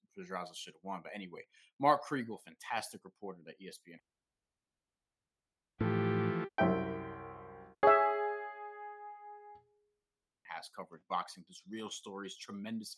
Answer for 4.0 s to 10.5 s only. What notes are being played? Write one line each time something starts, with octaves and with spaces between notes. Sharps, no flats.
A2 E3 F3 A3 G4
C2 F#2 G4 E5 G5
G#4 C#5 E5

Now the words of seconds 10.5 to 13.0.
has covered boxing. Just real stories, tremendous